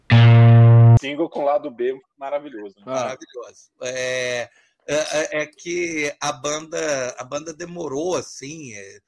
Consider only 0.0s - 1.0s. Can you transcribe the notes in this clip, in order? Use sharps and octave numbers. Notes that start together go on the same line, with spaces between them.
A#2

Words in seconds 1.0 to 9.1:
Single com lado B maravilhoso. Né? Ah. Maravilhoso. É, é, é que a banda, a banda demorou assim